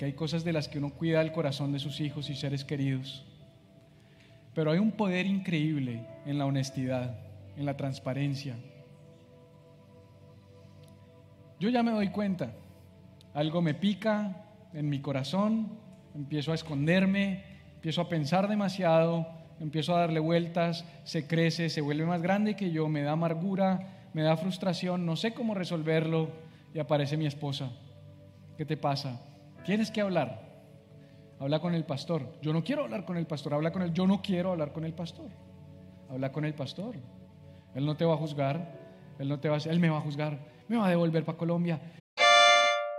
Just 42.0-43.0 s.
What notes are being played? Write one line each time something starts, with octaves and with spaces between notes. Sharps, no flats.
D5 F5